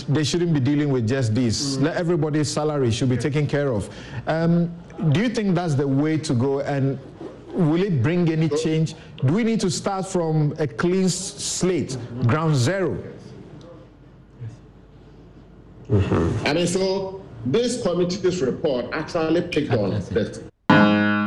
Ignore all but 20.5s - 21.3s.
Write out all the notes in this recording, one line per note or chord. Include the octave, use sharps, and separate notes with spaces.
G#2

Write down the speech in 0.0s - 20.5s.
they shouldn't be dealing with just this. Let everybody's salary should be taken care of. Um, do you think that's the way to go? And will it bring any change? Do we need to start from a clean slate, ground zero? I mean, so this committee's report actually picked on the,